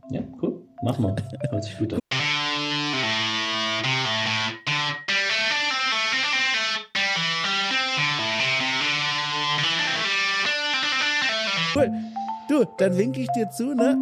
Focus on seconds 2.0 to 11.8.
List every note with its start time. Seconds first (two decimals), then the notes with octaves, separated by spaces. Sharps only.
2.12 C3
2.20 D3
2.93 C3
3.03 A2
3.85 C3
4.06 A2
4.27 A2
4.68 D3
5.09 G3
5.30 A3
5.51 D4
5.71 C4
5.92 A3
6.12 C4
6.24 D4
6.33 C4
6.54 A3
6.96 G3
7.16 E3
7.44 G3
7.71 C4
7.98 D3
8.19 A2
8.40 C3
8.61 C3
8.81 D3
9.58 D3
9.63 E3
9.79 D4
9.87 C4
9.96 A3
10.05 G3
10.46 D4
10.74 C4
10.83 D4
10.92 C4
11.01 D4
11.22 C4
11.29 A3
11.47 G3
11.56 E3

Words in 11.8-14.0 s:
Cool. Du, dann winke ich dir zu, ne?